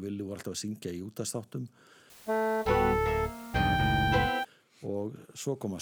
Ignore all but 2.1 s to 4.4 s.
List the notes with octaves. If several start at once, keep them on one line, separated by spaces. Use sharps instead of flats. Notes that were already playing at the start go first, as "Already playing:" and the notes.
A3
D1 G3 B3 F#4 A4
A#3 E5
B1 E2 G2 D#3 D#5 G5
F#1 C#2 A2
B3 C4 E4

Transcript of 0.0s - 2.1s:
og Villi voru alltaf að syngja í útastáttum